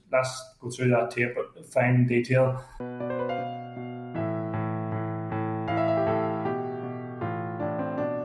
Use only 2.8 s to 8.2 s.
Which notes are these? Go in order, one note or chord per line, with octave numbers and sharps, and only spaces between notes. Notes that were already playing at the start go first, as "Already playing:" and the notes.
Already playing: B2 B4
B2 D5
C5
B4
F5
B2
B2
A2 E3 E5
A2 E3
A2 E3
A2 E3
A2 E3 F5
E5
E5
G4
A2 E3 A4
B2 G4
B2
A2 E3 F4
A2 E3 D4
C4
B2 D4